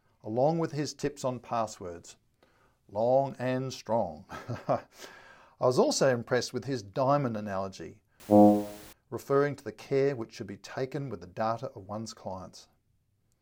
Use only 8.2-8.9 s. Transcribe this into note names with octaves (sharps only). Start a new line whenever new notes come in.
G#2